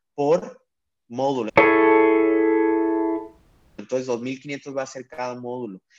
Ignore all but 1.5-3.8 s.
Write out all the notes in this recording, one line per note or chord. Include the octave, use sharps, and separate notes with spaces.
E4 G#4 A4 C#5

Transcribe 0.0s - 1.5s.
por módulo.